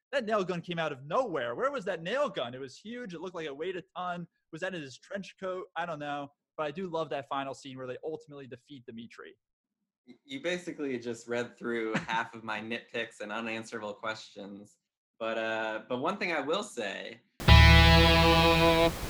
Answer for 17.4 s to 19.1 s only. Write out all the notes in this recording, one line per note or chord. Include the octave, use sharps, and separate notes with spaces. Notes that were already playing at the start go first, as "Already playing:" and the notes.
D1 E3